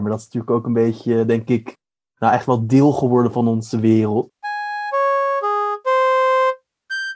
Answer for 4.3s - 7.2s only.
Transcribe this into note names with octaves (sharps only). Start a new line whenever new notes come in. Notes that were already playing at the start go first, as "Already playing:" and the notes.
G#5
C#5
G#4
C5
G6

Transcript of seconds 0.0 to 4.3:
Maar dat is natuurlijk ook een beetje, denk ik, nou echt wel deel geworden van onze wereld.